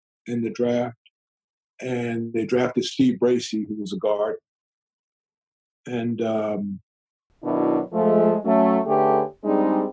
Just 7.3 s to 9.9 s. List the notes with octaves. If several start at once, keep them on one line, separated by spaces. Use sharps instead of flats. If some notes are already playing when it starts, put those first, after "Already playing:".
B2 D#3 F#3 D4 E4
F3 G#3 A3
F#3 A3 C#4
D3 A3 C#4 G4 G#4 B4
G3 G#3 C4 D4 D#4 G#4